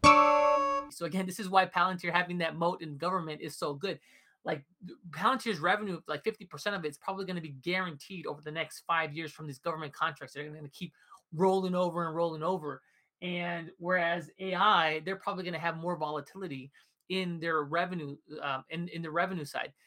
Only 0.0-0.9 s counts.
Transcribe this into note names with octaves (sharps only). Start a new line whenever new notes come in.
D4 C#5 C#6 D6 E6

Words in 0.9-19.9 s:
So again, this is why Palantir having that moat in government is so good. Like Palantir's revenue, like 50% of it is probably going to be guaranteed over the next five years from these government contracts. They're going to keep rolling over and rolling over. And whereas AI, they're probably going to have more volatility in their revenue, um, in, in the revenue side.